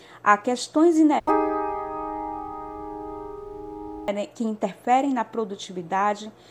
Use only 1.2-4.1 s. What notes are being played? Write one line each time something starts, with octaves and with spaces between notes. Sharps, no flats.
D#4 G4 G#4